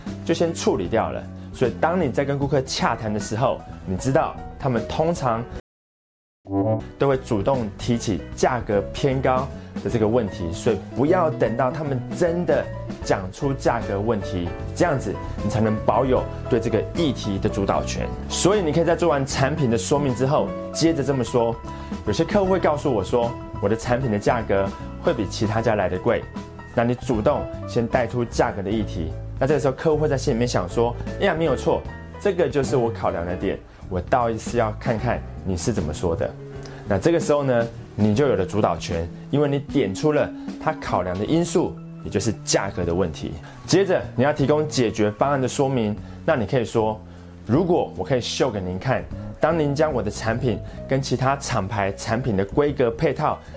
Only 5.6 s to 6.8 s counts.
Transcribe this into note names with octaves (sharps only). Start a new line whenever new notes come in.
G2
A2